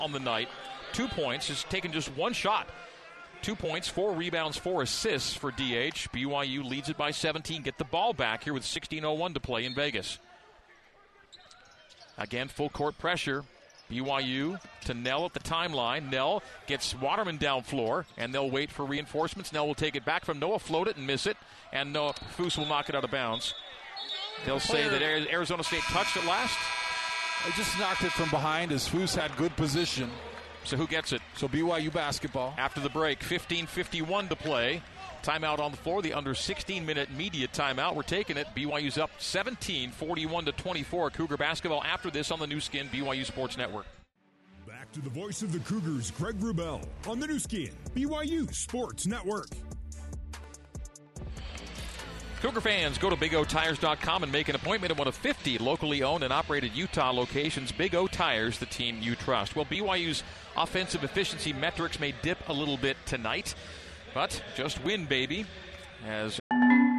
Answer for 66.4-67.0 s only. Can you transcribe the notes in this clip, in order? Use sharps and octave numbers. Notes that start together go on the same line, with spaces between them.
B3
B3
C#4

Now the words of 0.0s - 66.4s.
on the night, two points, has taken just one shot. Two points, four rebounds, four assists for DH. BYU leads it by 17. Get the ball back here with 16.01 to play in Vegas. Again, full court pressure. BYU to Knell at the timeline. Knell gets Waterman down floor, and they'll wait for reinforcements. Knell will take it back from Noah, float it and miss it, and Noah Foose will knock it out of bounds. They'll say that Arizona State touched it last. They just knocked it from behind as Foose had good position. So who gets it? So BYU basketball. After the break, 15:51 to play. Timeout on the floor, the under 16 minute media timeout. We're taking it. BYU's up 17, 41 to 24. Cougar basketball after this on the new Skin BYU Sports Network. Back to the voice of the Cougars, Greg Wrubell, on the new Skin BYU Sports Network. Cougar fans, go to BigOTires.com and make an appointment at one of 50 locally owned and operated Utah locations. Big O Tires, the team you trust. Well, BYU's offensive efficiency metrics may dip a little bit tonight. But just win, baby. As